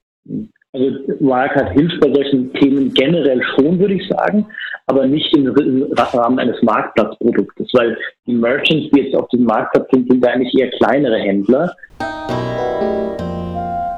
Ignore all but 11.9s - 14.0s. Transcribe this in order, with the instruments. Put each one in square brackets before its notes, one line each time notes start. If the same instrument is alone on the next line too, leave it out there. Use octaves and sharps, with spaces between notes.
[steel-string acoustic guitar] D#4 [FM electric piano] E5 G5
[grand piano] B1 [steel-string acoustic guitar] F#2 G3 E4 [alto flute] D#5
[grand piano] F#4 E5 F#5 [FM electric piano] B4
[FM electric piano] A3 G4 G#4
[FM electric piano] F2 [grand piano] F3 A#3 [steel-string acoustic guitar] C4
[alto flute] F5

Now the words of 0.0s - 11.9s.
Also Wirecard hilft bei solchen Themen generell schon, würde ich sagen, aber nicht im Rahmen eines Marktplatzproduktes, weil die Merchants, die jetzt auf dem Marktplatz sind, sind eigentlich eher kleinere Händler